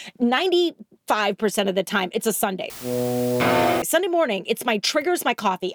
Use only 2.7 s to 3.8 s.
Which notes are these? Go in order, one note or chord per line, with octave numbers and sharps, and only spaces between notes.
B2
F2 A2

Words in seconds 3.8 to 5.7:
Sunday morning, it's my triggers my coffee.